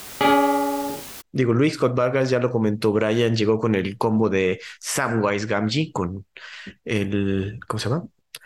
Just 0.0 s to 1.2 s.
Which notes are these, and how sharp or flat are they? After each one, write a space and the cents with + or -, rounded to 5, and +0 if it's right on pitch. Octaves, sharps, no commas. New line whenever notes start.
C#4 +30 G#4 +0 D5 -10